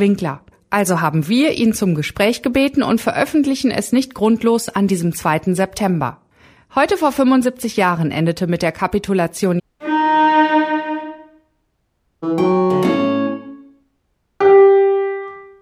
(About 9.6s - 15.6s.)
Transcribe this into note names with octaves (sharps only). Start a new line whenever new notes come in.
D#4
E3
F#3 G5
D3
A2 C#4
G4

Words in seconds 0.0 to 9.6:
Winkler. Also haben wir ihn zum Gespräch gebeten und veröffentlichen es nicht grundlos an diesem 2. September. Heute vor 75 Jahren endete mit der Kapitulation